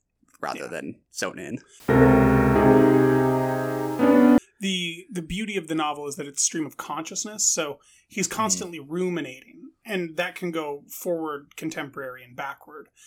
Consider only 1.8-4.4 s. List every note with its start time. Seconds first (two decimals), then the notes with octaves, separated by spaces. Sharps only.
1.88 C#2 C3 A4 A#4 A#6
2.55 C3 D#4 G4 G#4
3.99 B3 C#4 D4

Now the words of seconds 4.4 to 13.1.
the the beauty of the novel is that it's stream of consciousness so he's mm-hmm. constantly ruminating and that can go forward contemporary and backward